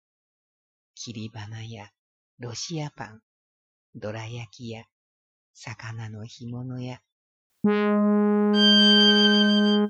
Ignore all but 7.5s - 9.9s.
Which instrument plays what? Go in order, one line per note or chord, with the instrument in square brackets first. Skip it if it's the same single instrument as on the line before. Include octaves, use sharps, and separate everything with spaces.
[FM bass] G#3
[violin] G6